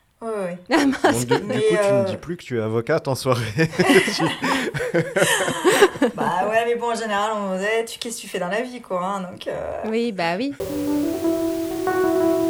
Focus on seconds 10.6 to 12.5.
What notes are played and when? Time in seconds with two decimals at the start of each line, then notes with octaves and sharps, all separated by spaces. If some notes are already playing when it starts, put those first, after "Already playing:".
Already playing: G4 B4 C#5 D5
10.70 D4
10.87 D4
11.03 E4
11.14 F#4
11.24 E4
11.71 F#4
11.87 F#4
12.04 E4
12.15 F#4
12.20 E4